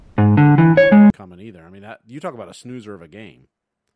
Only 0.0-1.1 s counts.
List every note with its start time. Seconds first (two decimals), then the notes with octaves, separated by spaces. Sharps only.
0.18 G#2
0.37 D3
0.58 E3
0.77 C#5
0.92 G#3